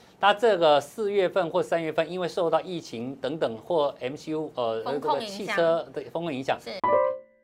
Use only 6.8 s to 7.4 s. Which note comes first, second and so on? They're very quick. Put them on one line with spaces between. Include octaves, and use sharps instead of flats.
B5 D5 C5